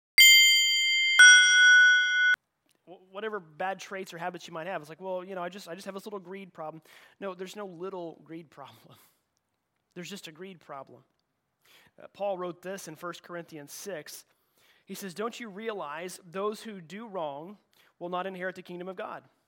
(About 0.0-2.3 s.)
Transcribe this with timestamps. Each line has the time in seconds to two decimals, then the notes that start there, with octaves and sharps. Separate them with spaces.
0.18 C7 G7
1.19 F#6